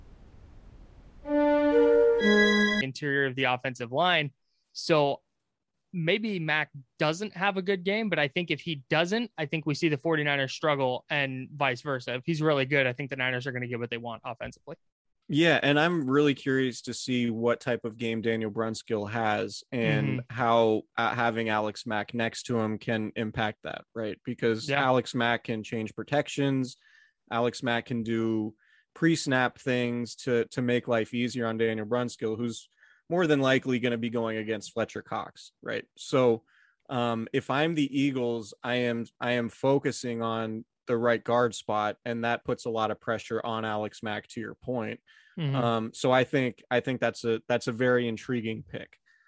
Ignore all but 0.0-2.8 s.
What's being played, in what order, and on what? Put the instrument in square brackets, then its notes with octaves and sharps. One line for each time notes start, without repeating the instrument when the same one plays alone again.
[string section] D4
[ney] A#4
[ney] G#3 [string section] G#6 B6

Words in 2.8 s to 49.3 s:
interior of the offensive line. So maybe Mack doesn't have a good game, but I think if he doesn't, I think we see the 49ers struggle and vice versa. If he's really good, I think the Niners are going to get what they want offensively. Yeah, and I'm really curious to see what type of game Daniel Brunskill has and Mm-hmm. how uh, having Alex Mack next to him can impact that, right? Because Yeah. Alex Mack can change protections. Alex Mack can do pre-snap things to to make life easier on Daniel Brunskill, who's more than likely going to be going against Fletcher Cox, right? So um, if I'm the Eagles, I am I am focusing on the right guard spot, and that puts a lot of pressure on Alex Mack. To your point, Mhm. um, so I think I think that's a that's a very intriguing pick.